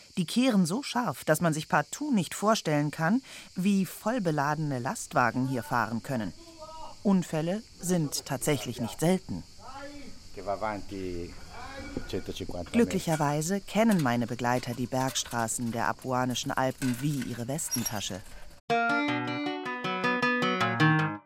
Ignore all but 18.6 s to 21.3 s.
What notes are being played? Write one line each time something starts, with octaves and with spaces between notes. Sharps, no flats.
A#3
D4
B2
D4
F#4
B3
F#3
B3
B3
F#3
A#2
D#3
G#2